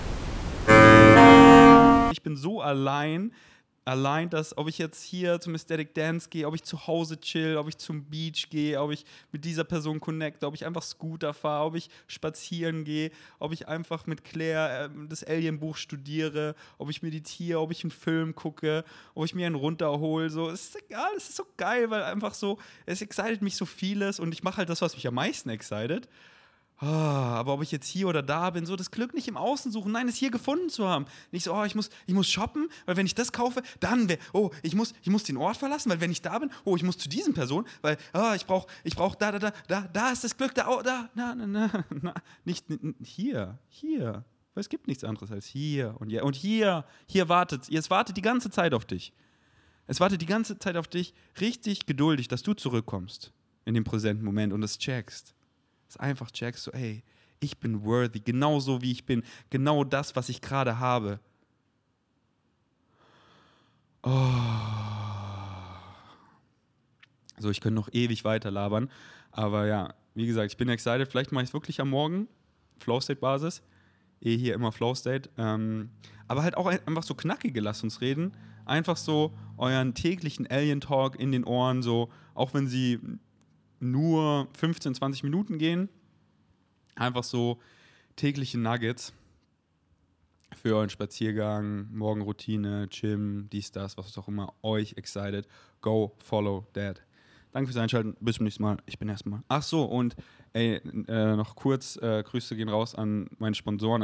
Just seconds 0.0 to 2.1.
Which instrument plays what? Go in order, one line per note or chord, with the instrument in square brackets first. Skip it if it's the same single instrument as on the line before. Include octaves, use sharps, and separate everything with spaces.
[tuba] E1 [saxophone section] A2
[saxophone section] D#3 A#3 [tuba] C#4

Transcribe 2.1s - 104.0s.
Ich bin so allein, allein, dass ob ich jetzt hier zum Aesthetic Dance gehe, ob ich zu Hause chill, ob ich zum Beach gehe, ob ich mit dieser Person connecte, ob ich einfach Scooter fahre, ob ich spazieren gehe, ob ich einfach mit Claire äh, das Alien-Buch studiere, ob ich meditiere, ob ich einen Film gucke, ob ich mir einen runterhole, so, es ist egal, es ist so geil, weil einfach so, es excited mich so vieles und ich mache halt das, was mich am meisten excited. Oh, aber ob ich jetzt hier oder da bin, so das Glück nicht im Außen suchen, nein, es hier gefunden zu haben. Nicht so, oh, ich muss, ich muss shoppen, weil wenn ich das kaufe, dann wäre, oh, ich muss, ich muss den Ort verlassen, weil wenn ich da bin, oh, ich muss zu diesen Personen, weil, oh, ich brauche, ich brauche da, da, da, da, da ist das Glück, da, oh, da, na, na, na, na, nicht, hier, hier. Weil es gibt nichts anderes als hier und hier und hier, hier wartet, es wartet die ganze Zeit auf dich. Es wartet die ganze Zeit auf dich, richtig geduldig, dass du zurückkommst in dem präsenten Moment und es checkst dass einfach checkst, so, ey, ich bin worthy, genau so wie ich bin, genau das, was ich gerade habe. Oh. So, ich könnte noch ewig weiter labern, aber ja, wie gesagt, ich bin excited. Vielleicht mache ich es wirklich am Morgen, Flow-State-Basis. Eh hier immer Flow-State. Ähm, aber halt auch einfach so knackige, lasst uns reden. Einfach so euren täglichen Alien-Talk in den Ohren, so, auch wenn sie nur 15, 20 Minuten gehen. Einfach so tägliche Nuggets für euren Spaziergang, Morgenroutine, Gym, dies, das, was auch immer euch excited. Go follow that. Danke fürs Einschalten. Bis zum nächsten Mal. Ich bin erstmal. Ach so, und ey, äh, noch kurz, äh, Grüße gehen raus an meine Sponsoren.